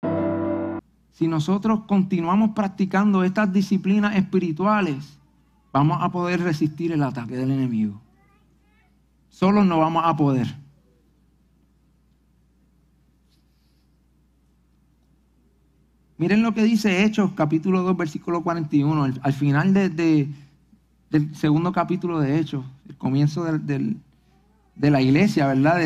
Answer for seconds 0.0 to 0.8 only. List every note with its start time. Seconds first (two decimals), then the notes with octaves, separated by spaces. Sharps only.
0.03 G1 G2 E3 G3 E4
0.17 D4
0.45 D4